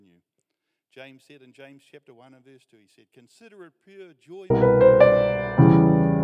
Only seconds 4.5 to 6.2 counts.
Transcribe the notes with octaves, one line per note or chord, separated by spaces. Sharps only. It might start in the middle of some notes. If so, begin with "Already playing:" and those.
Already playing: C2 B2 G3 A#4
B4
C5
D5
E2 C#3 E3 G3